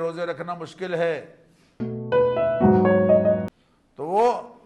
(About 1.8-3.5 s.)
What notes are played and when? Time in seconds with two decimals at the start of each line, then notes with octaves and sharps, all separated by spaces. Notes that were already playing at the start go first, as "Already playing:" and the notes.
Already playing: B2 A3
2.12 B4
2.36 E5
2.60 G#2 F#3 B3 F#4
2.85 C#5
3.09 D#5
3.25 D#5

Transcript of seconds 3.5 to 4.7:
تو وہ